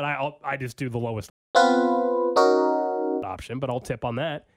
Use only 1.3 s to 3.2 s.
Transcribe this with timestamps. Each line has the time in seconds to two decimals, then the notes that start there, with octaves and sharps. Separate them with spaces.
1.55 B3 C4 F4 B4
2.36 C#4 D#4 F#4 A#4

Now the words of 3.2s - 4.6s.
option, but I'll tip on that